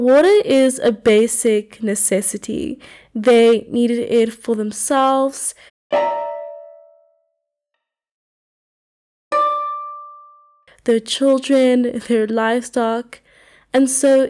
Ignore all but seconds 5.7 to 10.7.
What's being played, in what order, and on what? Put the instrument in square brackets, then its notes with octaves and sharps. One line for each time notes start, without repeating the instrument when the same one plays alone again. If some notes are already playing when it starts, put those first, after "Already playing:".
[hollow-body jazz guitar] D5 E5 G#5 A#5
[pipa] D5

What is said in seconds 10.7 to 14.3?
their children, their livestock. And so